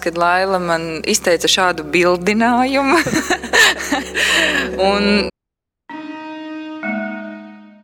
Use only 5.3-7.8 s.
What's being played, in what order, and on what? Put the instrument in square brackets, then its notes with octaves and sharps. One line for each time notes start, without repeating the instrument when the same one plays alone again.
[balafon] D4 [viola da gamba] D#4
[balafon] G#3 A#3 [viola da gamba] D#4